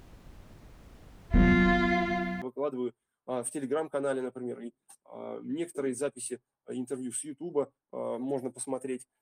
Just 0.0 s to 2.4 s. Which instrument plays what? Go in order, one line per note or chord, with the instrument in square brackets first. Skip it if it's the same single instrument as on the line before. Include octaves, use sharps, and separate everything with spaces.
[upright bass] F#3 B3 [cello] F4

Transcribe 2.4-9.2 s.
выкладываю а, в телеграм-канале, например, и а, некоторые записи интервью с Ютуба а, можно посмотреть.